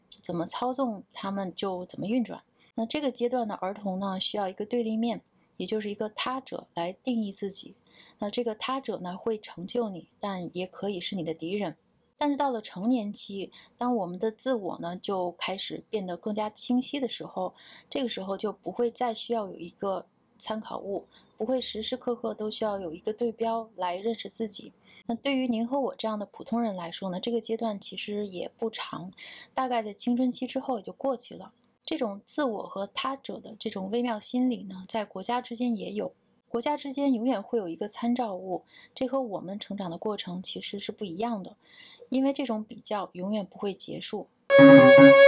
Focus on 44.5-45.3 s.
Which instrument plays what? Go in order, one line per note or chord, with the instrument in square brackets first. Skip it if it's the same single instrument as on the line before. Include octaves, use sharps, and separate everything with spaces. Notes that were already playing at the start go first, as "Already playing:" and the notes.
Already playing: [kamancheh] C#5
[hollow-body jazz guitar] C#3
C#3
C3
C#3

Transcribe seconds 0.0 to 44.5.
怎么操纵他们就怎么运转。那这个阶段的儿童呢，需要一个对立面，也就是一个他者来定义自己。那这个他者呢，会成就你，但也可以是你的敌人。但是到了成年期，当我们的自我呢就开始变得更加清晰的时候，这个时候就不会再需要有一个参考物。不会时时刻刻都需要有一个对标来认识自己。那对于您和我这样的普通人来说呢，这个阶段其实也不长，大概在青春期之后也就过去了。这种自我和他者的这种微妙心理呢，在国家之间也有，国家之间永远会有一个参照物，这和我们成长的过程其实是不一样的，因为这种比较永远不会结束，